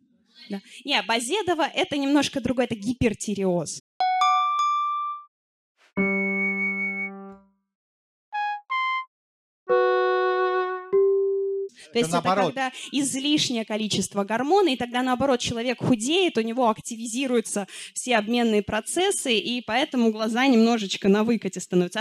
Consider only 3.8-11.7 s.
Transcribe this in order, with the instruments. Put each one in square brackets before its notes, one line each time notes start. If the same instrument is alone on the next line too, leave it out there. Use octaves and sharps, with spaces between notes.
[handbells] F#5
D6
D6
[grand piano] G3 [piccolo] C#7
[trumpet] G#5
C6
[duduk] F#4 [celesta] B4
[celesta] G4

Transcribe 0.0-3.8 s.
Да. Не, Базедова это немножко другое, это гипертиреоз.